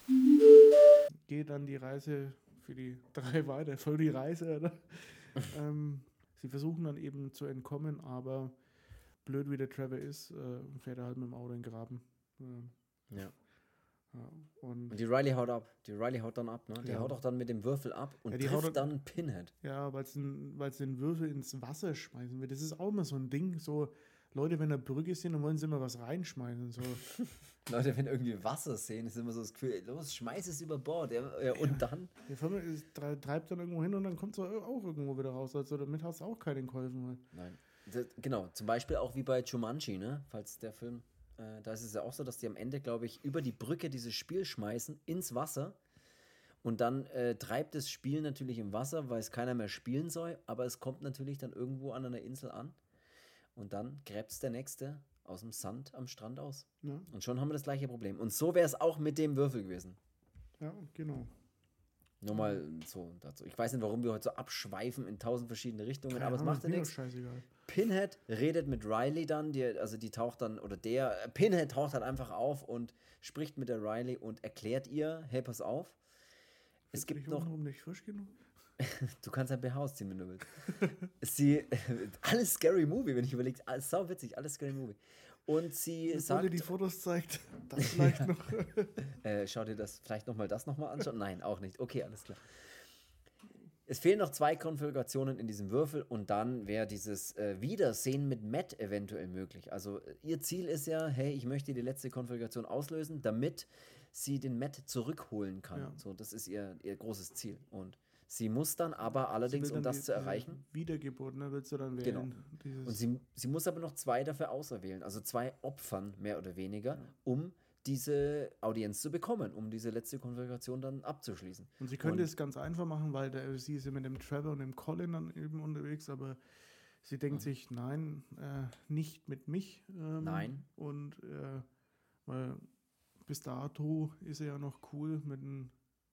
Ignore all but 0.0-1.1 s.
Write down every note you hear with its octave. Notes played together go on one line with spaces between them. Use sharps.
C4
D4
A4
D5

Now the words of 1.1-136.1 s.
geht dann die Reise für die drei weiter, voll die Reise. Oder? ähm, sie versuchen dann eben zu entkommen, aber blöd wie der Trevor ist, äh, fährt er halt mit dem Auto in den Graben. Ähm, Ja. Ja. Und Und die Riley haut ab. Die Riley haut dann ab, ne? Die Ja. haut auch dann mit dem Würfel ab und Ja, die trifft haut- dann Pinhead. ja, weil es den Würfel ins Wasser schmeißen will. Das ist auch immer so ein Ding. So, Leute, wenn da Brücke sind, dann wollen sie immer was reinschmeißen. So. Leute, wenn irgendwie Wasser sehen, ist immer so das Gefühl, los, schmeiß es über Bord. Ja, und dann? Die Firma ist, tre- treibt dann irgendwo hin und dann kommt es auch irgendwo wieder raus. Also damit hast du auch keinen geholfen. Halt. Nein. Das, genau, zum Beispiel auch wie bei Jumanji, ne? Falls der Film, äh, da ist es ja auch so, dass die am Ende, glaube ich, über die Brücke dieses Spiel schmeißen ins Wasser. Und dann äh, treibt das Spiel natürlich im Wasser, weil es keiner mehr spielen soll, aber es kommt natürlich dann irgendwo an einer Insel an. Und dann gräbt es der Nächste aus dem Sand am Strand aus. Ja, Und schon haben wir das gleiche Problem. Und so wäre es auch mit dem Würfel gewesen. ja genau. Nur mal so dazu. Ich weiß nicht, warum wir heute so abschweifen in tausend verschiedene Richtungen, aber es macht ja nichts. Pinhead redet mit Riley dann, die, also die taucht dann, oder der, äh, Pinhead taucht halt einfach auf und spricht mit der Riley und erklärt ihr, hey, pass auf, es gibt noch, Warum nicht frisch genug? du kannst ein BH ausziehen, wenn du willst. sie, alles Scary Movie, wenn ich überlege, alles sau witzig, alles Scary Movie. Und sie Bevor sagt, dir die Fotos zeigt, das vielleicht noch. Äh, schau dir das vielleicht nochmal das nochmal anschauen? Nein, auch nicht. Okay, alles klar. Es fehlen noch zwei Konfigurationen in diesem Würfel und dann wäre dieses äh, Wiedersehen mit Matt eventuell möglich. Also äh, ihr Ziel ist ja, hey, ich möchte die letzte Konfiguration auslösen, damit sie den Matt zurückholen kann. Ja. So, das ist ihr, ihr großes Ziel. Und sie muss dann aber allerdings, will um dann das zu erreichen, Wiedergeburt, ne, willst du dann Genau. wählen. Dieses, und sie, sie muss aber noch zwei dafür auserwählen, also zwei Opfern mehr oder weniger, um diese Audienz zu bekommen, um diese letzte Konfiguration dann abzuschließen. und sie könnte und- es ganz einfach machen, weil der, sie ist ja mit dem Trevor und dem Colin dann eben unterwegs, aber sie denkt sich, nein, äh, nicht mit mich. Ähm, Nein. Und äh, weil bis dato ist er ja noch cool mit dem